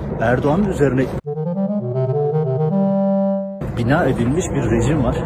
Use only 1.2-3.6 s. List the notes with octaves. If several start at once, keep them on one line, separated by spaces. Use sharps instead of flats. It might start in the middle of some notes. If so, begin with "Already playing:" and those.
D3
D#3
F3
G3
G#3
B2
C3
C3
D3
D#3
C3
D#3
G3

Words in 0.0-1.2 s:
Erdoğan'ın üzerine